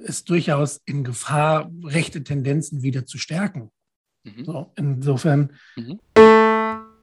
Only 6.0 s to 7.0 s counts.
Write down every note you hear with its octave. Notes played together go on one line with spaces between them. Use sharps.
A3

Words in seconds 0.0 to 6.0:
ist durchaus in Gefahr, rechte Tendenzen wieder zu stärken. Mhm. So, insofern, mhm.